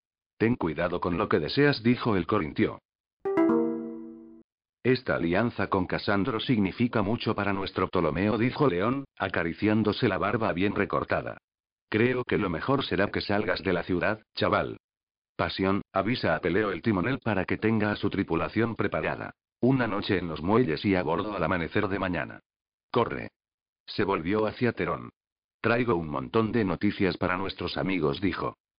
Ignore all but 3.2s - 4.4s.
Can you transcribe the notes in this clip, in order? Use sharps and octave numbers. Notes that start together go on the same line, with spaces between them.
G4
E4
A#3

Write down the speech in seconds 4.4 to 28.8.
Esta alianza con Casandro significa mucho para nuestro Ptolomeo, dijo León, acariciándose la barba bien recortada. Creo que lo mejor será que salgas de la ciudad, chaval. Pasión, avisa a Peleo el timonel para que tenga a su tripulación preparada. Una noche en los muelles y a bordo al amanecer de mañana. Corre. Se volvió hacia Terón. Traigo un montón de noticias para nuestros amigos, dijo.